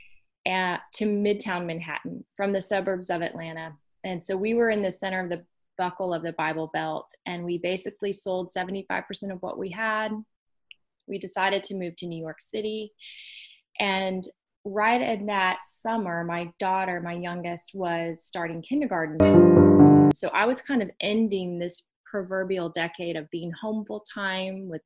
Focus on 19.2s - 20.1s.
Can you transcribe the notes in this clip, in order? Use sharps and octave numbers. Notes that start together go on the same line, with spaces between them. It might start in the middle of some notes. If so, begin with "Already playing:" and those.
Already playing: G2 D#5
F3
G2
D3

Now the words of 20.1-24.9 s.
So I was kind of ending this proverbial decade of being home full time with